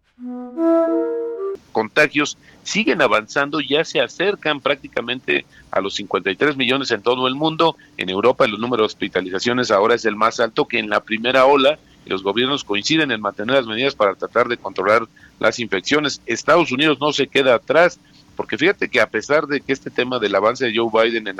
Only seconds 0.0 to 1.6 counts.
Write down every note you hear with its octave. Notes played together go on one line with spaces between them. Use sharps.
B3
E4
A#4
G4